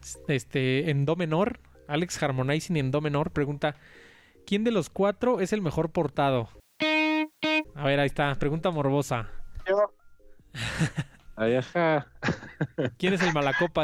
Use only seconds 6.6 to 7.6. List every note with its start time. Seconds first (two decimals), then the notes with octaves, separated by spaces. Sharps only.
6.82 D#4
7.44 D#4